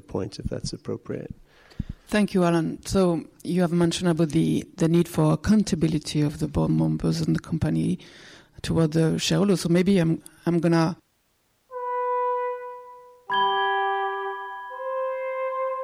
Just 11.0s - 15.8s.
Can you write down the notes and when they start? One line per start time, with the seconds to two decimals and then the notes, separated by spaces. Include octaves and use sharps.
11.72 B4
13.30 G4 B5 G#6 G7
14.73 C5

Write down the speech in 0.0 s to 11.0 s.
point if that's appropriate. Thank you, Alan. So you have mentioned about the, the need for accountability of the board members and the company toward the shareholders. So maybe I'm, I'm to